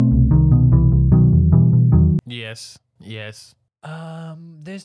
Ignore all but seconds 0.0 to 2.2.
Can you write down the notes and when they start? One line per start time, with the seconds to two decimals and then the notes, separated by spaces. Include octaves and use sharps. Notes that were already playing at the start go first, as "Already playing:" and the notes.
Already playing: B2 A3 C4
0.11 C2
0.31 C2 D#3
0.52 B2
0.72 C2 E3
0.92 C2
1.12 B2 D#3 F#3
1.33 E2
1.52 B2 E3 G3
1.73 B2
1.92 E2 D#3 F#3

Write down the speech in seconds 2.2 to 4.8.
yes. Yes. Um, there's